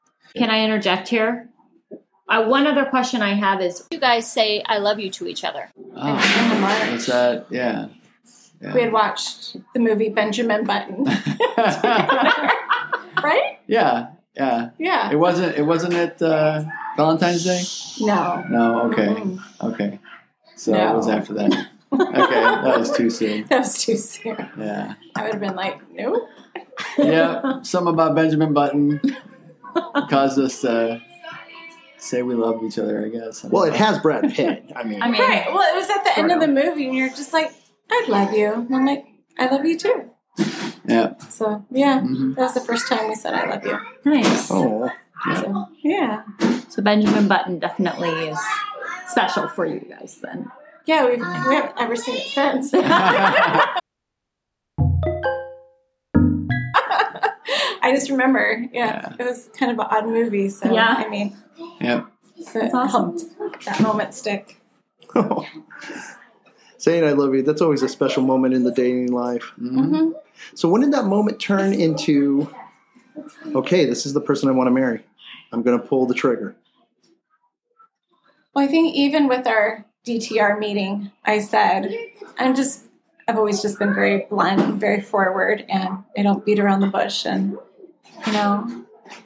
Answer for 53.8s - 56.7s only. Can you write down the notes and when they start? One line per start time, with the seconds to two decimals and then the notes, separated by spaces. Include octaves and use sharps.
54.78 F2 B2 D3
55.03 F4 D#5
55.23 C5 G#5 G6
56.15 F#2 E3 A3 B3 D4
56.50 B2 G#6 B6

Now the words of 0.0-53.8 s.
Can I interject here? Uh, one other question I have is You guys say "I love you" to each other. Oh, in the March. what's that? Yeah. yeah. We had watched the movie Benjamin Button, right? yeah, yeah. Yeah. It wasn't. It wasn't at uh, Valentine's Day. No. No. Okay. Mm-mm. Okay. So No. it was after that. Okay, that was too soon. That was too soon. Yeah. I would have been like, nope. Yeah. Something about Benjamin Button caused us to say we loved each other. I guess. Well, it has Brad Pitt. I mean, I mean, Right. Well, it was at the end of of. the movie, and you're just like, I love you. And I'm like, I love you too. Yeah. So, yeah, hmm that was the first time we said, I love you. nice. oh, So, yeah. So Benjamin Button definitely is special for you guys then. Yeah, we've, we haven't ever seen it since.